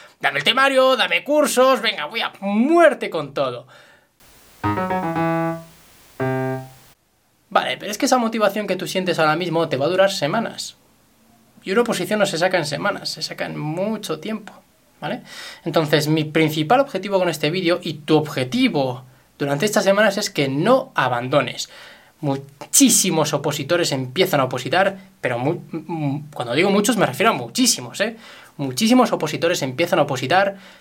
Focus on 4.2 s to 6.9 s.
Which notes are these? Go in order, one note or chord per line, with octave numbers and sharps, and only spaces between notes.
G#2
F#3
F#3
E3
E3
C3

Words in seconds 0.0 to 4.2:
dame el temario, dame cursos, venga, voy a muerte con todo.